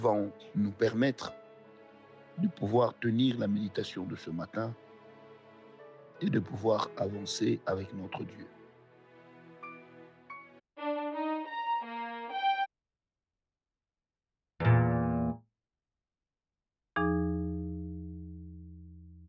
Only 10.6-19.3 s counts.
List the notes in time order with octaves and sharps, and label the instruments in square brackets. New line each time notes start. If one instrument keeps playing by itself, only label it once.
[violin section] D4
D#4
A#5
A#3
G5
[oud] E2 A#2
[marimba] E2 F3 D#4 G#4 D6